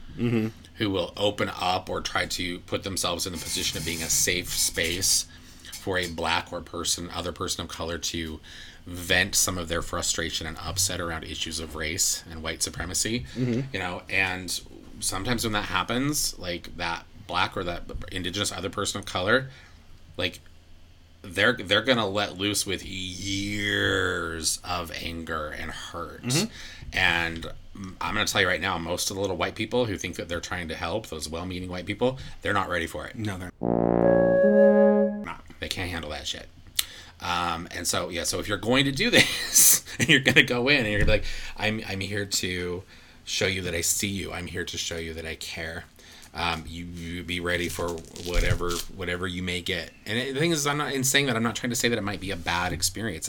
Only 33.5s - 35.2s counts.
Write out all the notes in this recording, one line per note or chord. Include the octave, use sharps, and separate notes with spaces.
A#1
C#5
G#3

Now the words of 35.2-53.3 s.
not. they can't handle that shit. Um, and so yeah, so if you're going to do this and you're gonna go in and you're gonna be like, I'm I'm here to show you that I see you. I'm here to show you that I care. Um, you, you be ready for whatever whatever you may get. And the thing is, I'm not in saying that. I'm not trying to say that it might be a bad experience.